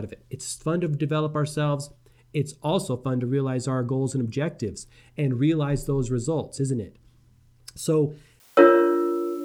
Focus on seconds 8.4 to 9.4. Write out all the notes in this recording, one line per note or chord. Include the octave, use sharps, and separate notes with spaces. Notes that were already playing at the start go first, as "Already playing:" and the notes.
D4 F4 A#4 C#5 E6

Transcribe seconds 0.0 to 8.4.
of it. It's fun to develop ourselves. It's also fun to realize our goals and objectives and realize those results, isn't it? So,